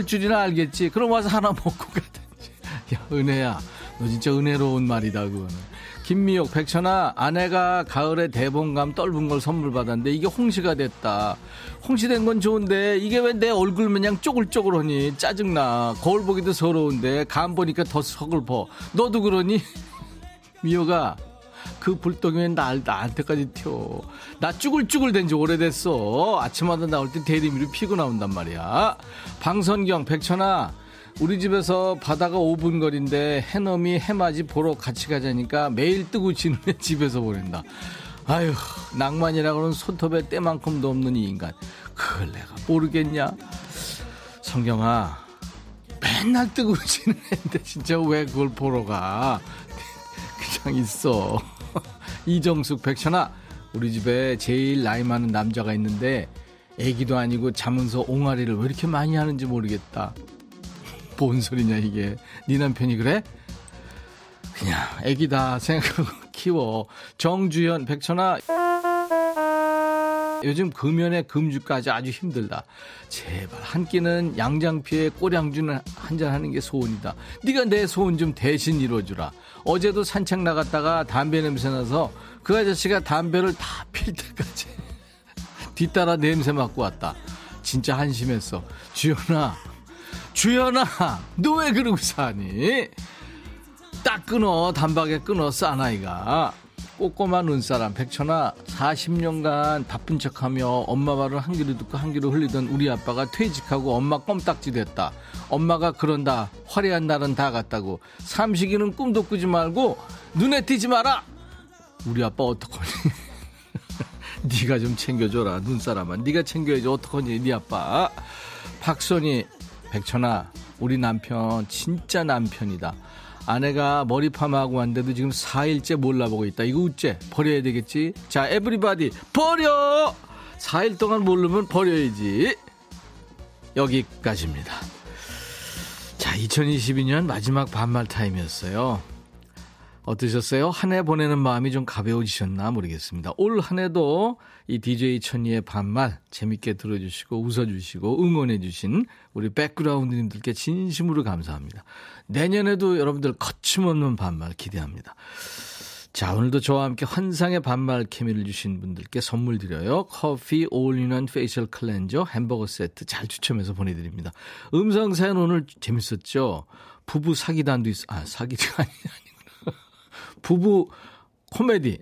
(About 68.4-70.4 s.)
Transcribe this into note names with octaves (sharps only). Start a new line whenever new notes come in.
E4
F4
F4
E4
D#4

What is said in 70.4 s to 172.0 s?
요즘 금연에 금주까지 아주 힘들다. 제발 한 끼는 양장피에 꼬량주는 한잔 하는 게 소원이다. 네가 내 소원 좀 대신 이뤄주라. 어제도 산책 나갔다가 담배 냄새 나서 그 아저씨가 담배를 다필 때까지 뒤따라 냄새 맡고 왔다. 진짜 한심했어. 주연아, 주연아, 너왜 그러고 사니? 딱 끊어, 단박에 끊어, 싸나이가. 꼬꼬마 눈사람, 백천아, 40년간 바쁜 척 하며 엄마 말을 한 귀로 듣고 한 귀로 흘리던 우리 아빠가 퇴직하고 엄마 껌딱지 됐다. 엄마가 그런다. 화려한 날은 다 갔다고. 삼식이는 꿈도 꾸지 말고 눈에 띄지 마라! 우리 아빠 어떡하니? 네가 좀 챙겨줘라 눈사람아. 네가 챙겨야지 어떡하니 네 아빠? 박선희 백천아 우리 남편 진짜 남편이다. 아내가 머리 파마하고 왔는데도 지금 4일째 몰라보고 있다. 이거 우째 버려야 되겠지? 자 에브리바디 버려! 4일 동안 모르면 버려야지. 여기까지입니다. 자 2022년 마지막 반말 타임이었어요 어떠셨어요? 한해 보내는 마음이 좀 가벼워지셨나 모르겠습니다. 올한 해도 이 DJ 천이의 반말 재밌게 들어주시고 웃어주시고 응원해주신 우리 백그라운드님들께 진심으로 감사합니다. 내년에도 여러분들 거침없는 반말 기대합니다. 자, 오늘도 저와 함께 환상의 반말 케미를 주신 분들께 선물 드려요. 커피 all-in-one facial cleanser 햄버거 세트 잘 추첨해서 보내드립니다. 음성 사연 오늘 재밌었죠? 부부 사기단도 있어. 아, 사기가 아니, 아니. 부부 코미디